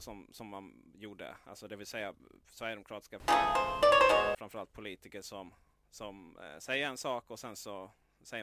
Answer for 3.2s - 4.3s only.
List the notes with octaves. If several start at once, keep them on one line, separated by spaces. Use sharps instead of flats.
C#3 F3 A3 G#4
C5
D5
C#5
C5
B2 G#3 C#5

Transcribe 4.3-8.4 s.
framförallt politiker som, som eh, säger en sak och sen så säger